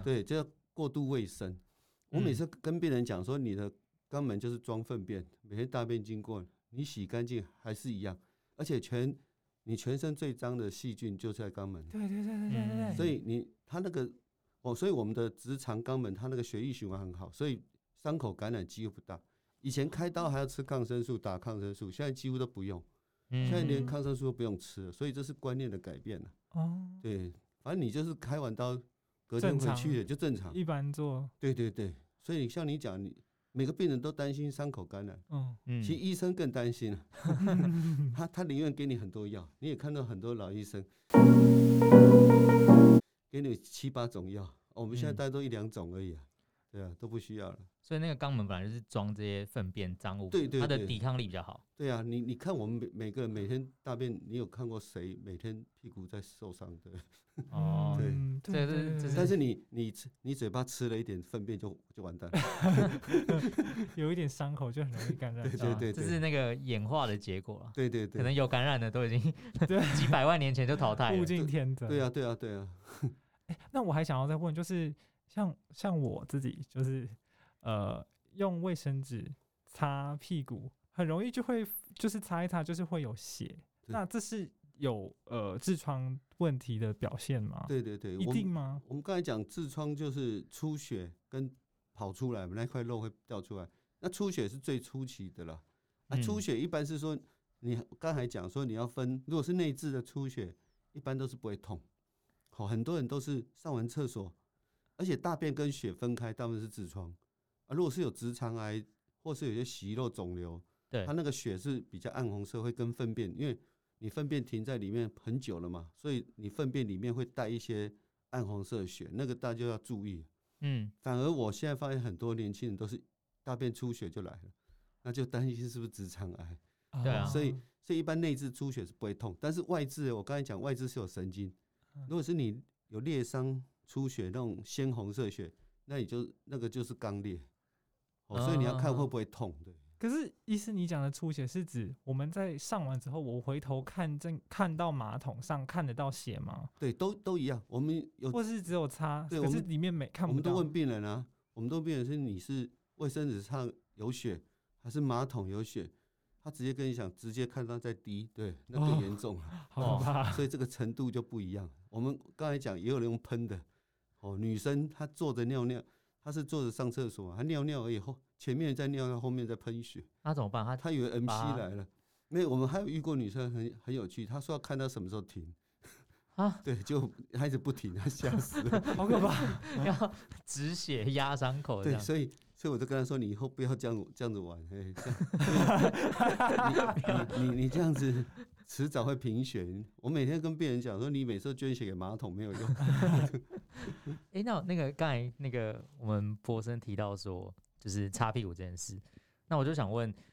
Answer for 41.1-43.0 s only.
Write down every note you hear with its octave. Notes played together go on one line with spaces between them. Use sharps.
B2 G3 A#3 C#4 A#4
A#4
B2 G3 A#3 C#4 B4
B4
A#4
A#4
B2 G3 A#3 C#4 E4